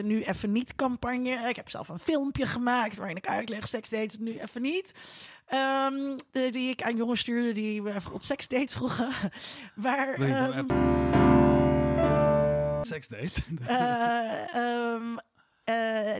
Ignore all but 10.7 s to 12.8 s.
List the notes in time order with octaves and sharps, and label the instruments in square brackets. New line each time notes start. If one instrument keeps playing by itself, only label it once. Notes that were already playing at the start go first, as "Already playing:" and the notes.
Already playing: [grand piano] D2 C3 G3 D4 F4
D2 C3 G3 D4 F4
E5
D3 A3 D4 D5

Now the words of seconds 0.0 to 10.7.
Nu Even Niet campagne. Ik heb zelf een filmpje gemaakt waarin ik uitleg seksdates nu even niet. Ehm, de- die ik aan jongens stuurde die even op seksdates vroegen. Waar, ehm, een